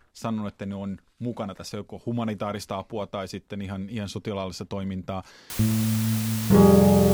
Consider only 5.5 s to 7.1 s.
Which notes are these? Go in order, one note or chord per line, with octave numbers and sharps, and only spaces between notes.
A2
F2 C3 G3 G#4